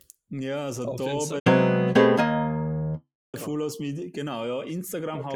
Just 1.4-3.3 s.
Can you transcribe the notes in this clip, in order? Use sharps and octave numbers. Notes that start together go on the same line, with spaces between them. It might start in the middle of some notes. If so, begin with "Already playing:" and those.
C3 F#3 G#3 B3 C4
B2 A3 B3 C4 G4 G#4
D#2 A#3 D#5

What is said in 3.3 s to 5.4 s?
bei Full House Media, genau, ja, Instagram okay.